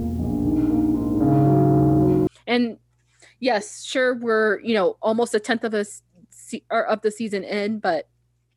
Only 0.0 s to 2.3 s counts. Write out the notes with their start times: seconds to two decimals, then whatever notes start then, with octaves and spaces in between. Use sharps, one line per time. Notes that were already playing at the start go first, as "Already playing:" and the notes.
Already playing: E1 A#2 A#3
0.19 A#1
0.44 D#3
0.69 A#3
0.94 G#2
1.20 C#3
1.45 F#3
1.71 D#2
1.95 F#3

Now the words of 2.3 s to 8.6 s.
And yes, sure, we're, you know, almost a tenth of a se- of the season in, but